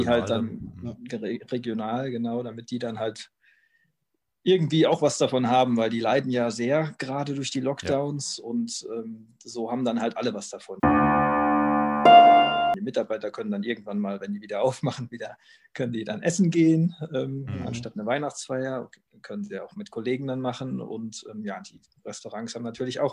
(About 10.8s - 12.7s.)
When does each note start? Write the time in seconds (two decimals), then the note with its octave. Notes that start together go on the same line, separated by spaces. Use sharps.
10.83 D2
12.05 F5